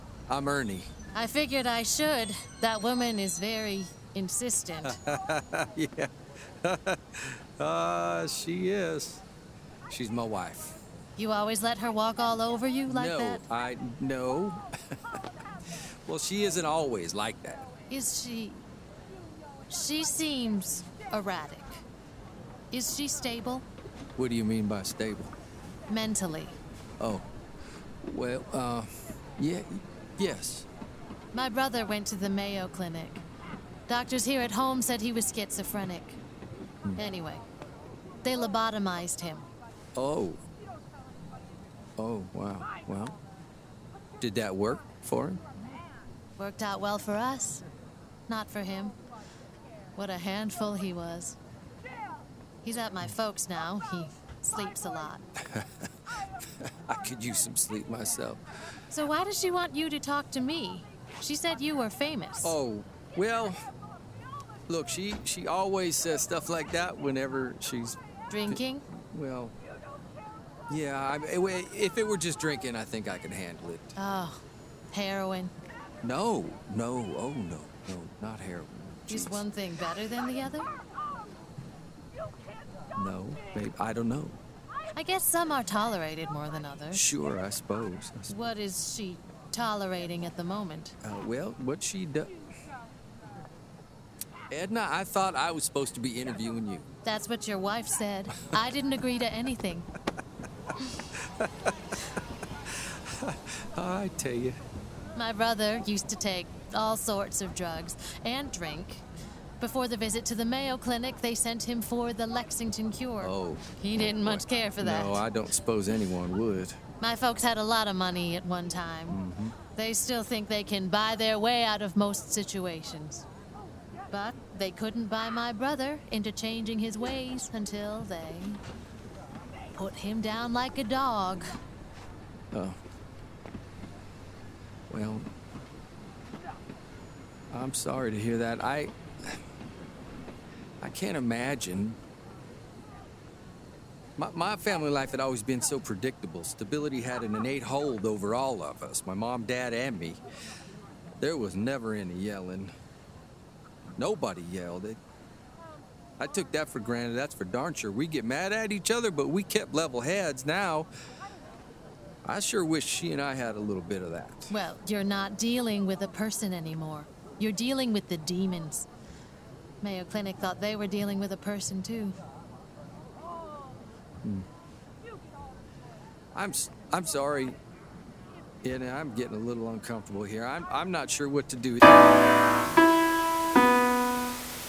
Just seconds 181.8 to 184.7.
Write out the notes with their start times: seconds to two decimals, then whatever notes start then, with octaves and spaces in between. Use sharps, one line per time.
181.82 A1 B3 D#4 E4 D5 G#5
182.77 E4
183.56 B3